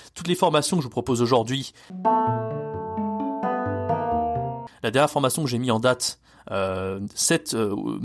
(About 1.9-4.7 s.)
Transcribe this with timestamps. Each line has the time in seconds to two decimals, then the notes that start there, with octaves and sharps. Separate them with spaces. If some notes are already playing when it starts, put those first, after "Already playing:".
Already playing: F#3
2.05 A3 B3
2.27 A#2
2.51 D3
2.74 F#2
2.97 G#3
3.20 C#4
3.43 G3 B3
3.66 G2
3.89 D#3 A#3
4.12 D#2
4.35 C3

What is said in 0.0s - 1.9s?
Toutes les formations que je vous propose aujourd'hui,